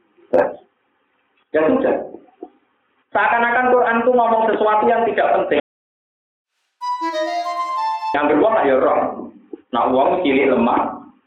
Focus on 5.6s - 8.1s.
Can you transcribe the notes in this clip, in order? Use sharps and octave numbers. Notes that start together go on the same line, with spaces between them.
B5
E4
D#5
F5
C6
C6
A5
A5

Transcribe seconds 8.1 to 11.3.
Ambil uang ya roh. Nah uang cilik lemah,